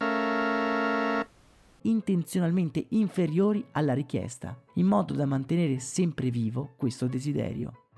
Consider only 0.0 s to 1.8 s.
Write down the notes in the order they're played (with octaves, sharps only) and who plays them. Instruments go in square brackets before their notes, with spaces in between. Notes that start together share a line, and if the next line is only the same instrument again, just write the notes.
[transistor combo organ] A3 C#4 A#4 E5 F5